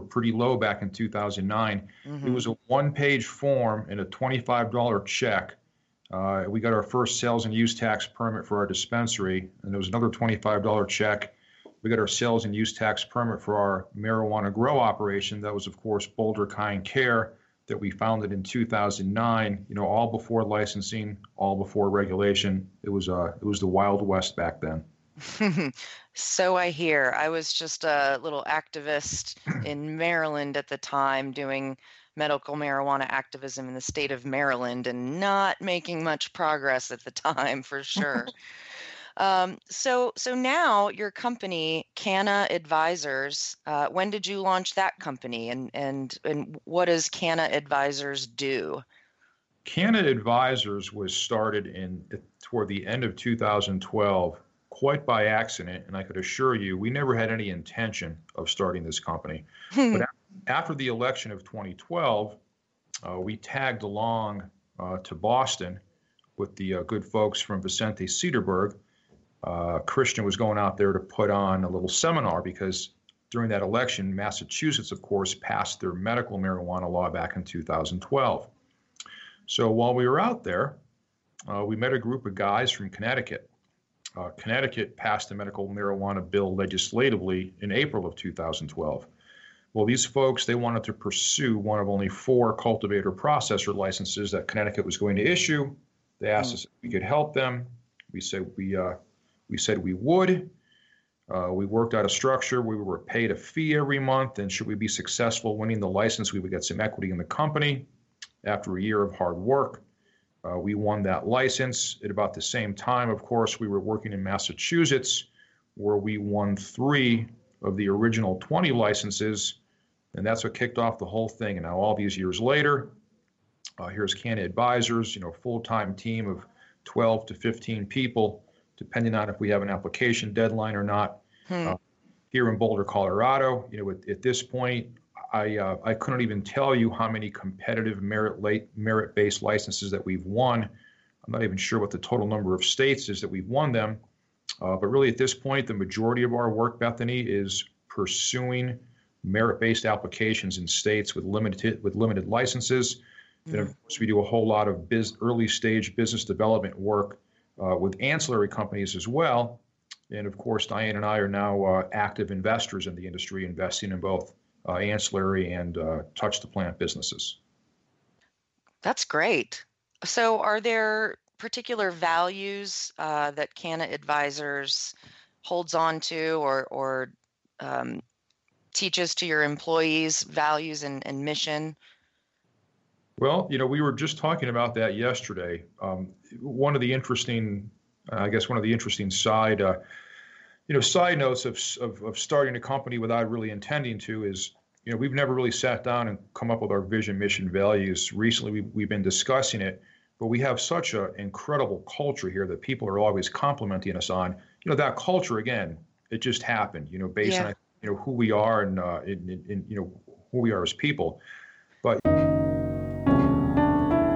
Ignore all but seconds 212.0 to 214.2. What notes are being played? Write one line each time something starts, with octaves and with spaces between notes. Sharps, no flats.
F#1 F#2 D#3 D#4
E1 D2 C3 F3 C#4
D4
E4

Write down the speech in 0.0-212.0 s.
pretty low back in 2009. Mm-hmm. It was a one-page form and a $25 check. Uh, we got our first sales and use tax permit for our dispensary, and there was another $25 check. We got our sales and use tax permit for our marijuana grow operation. That was, of course, Boulder Kind Care that we founded in 2009. You know, all before licensing, all before regulation. It was uh, it was the wild west back then. so I hear. I was just a little activist in Maryland at the time, doing medical marijuana activism in the state of Maryland, and not making much progress at the time, for sure. Um, so, so now your company, Canna Advisors. Uh, when did you launch that company, and and and what does Canna Advisors do? Canna Advisors was started in toward the end of 2012 quite by accident, and I could assure you, we never had any intention of starting this company. but after the election of 2012, uh, we tagged along uh, to Boston with the uh, good folks from Vicente Sederberg. Uh, Christian was going out there to put on a little seminar because during that election, Massachusetts, of course, passed their medical marijuana law back in 2012. So while we were out there, uh, we met a group of guys from Connecticut. Uh, Connecticut passed the medical marijuana bill legislatively in April of 2012. Well, these folks, they wanted to pursue one of only four cultivator processor licenses that Connecticut was going to issue. They asked mm. us if we could help them. We said we, uh, we said we would. Uh, we worked out a structure. We were paid a fee every month, and should we be successful winning the license, we would get some equity in the company. After a year of hard work, uh, we won that license. At about the same time, of course, we were working in Massachusetts, where we won three of the original 20 licenses, and that's what kicked off the whole thing. And now, all these years later, uh, here's Canna Advisors, you know, full-time team of 12 to 15 people, depending on if we have an application deadline or not. Hmm. Uh, here in Boulder, Colorado, you know, at, at this point, I uh, I couldn't even tell you how many competitive merit late merit based licenses that we've won. I'm not even sure what the total number of states is that we've won them. Uh, but really, at this point, the majority of our work, Bethany, is pursuing merit-based applications in states with limited with limited licenses. Mm-hmm. And of course, we do a whole lot of biz, early-stage business development work uh, with ancillary companies as well. And of course, Diane and I are now uh, active investors in the industry, investing in both uh, ancillary and uh, touch the plant businesses. That's great. So, are there particular values uh, that Canna Advisors holds on to or, or um, teaches to your employees, values and, and mission? Well, you know, we were just talking about that yesterday. Um, one of the interesting, I guess, one of the interesting side uh, you know, side notes of, of, of starting a company without really intending to is, you know, we've never really sat down and come up with our vision, mission, values. Recently, we, we've been discussing it, but we have such an incredible culture here that people are always complimenting us on. You know, that culture again, it just happened. You know, based yeah. on you know who we are and uh, in, in, in, you know who we are as people. But